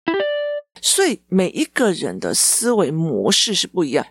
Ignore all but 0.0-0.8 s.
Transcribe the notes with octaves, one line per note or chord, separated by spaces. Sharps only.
E4
G4
D5